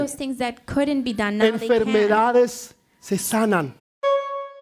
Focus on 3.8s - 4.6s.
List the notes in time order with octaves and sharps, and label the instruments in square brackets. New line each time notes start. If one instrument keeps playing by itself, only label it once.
[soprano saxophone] C#5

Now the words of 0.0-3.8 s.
those things that couldn't be done now they can. Enfermedades se sanan.